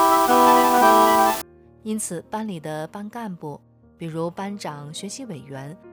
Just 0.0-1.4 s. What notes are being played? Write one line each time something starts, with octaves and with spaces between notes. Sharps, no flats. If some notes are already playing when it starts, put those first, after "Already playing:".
Already playing: E4 G4
E5
B3 E4 G4 F#5
A5
B5
A5
F#5
A3 E4 G4 G5
B5
G5
A5